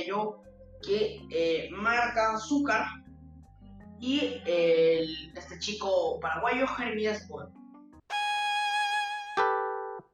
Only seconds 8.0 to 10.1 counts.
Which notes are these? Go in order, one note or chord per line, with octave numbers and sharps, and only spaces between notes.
G#5
G4 A4 B4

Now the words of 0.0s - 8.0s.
yo que eh, marca Azúcar y el, este chico paraguayo Jeremías Bond.